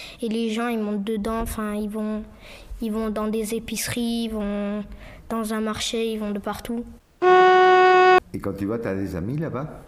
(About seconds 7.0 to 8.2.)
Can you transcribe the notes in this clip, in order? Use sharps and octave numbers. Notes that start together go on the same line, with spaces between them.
F#4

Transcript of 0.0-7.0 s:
et les gens, ils montent dedans, enfin, ils vont, ils vont dans des épiceries, ils vont dans un marché, ils vont de partout.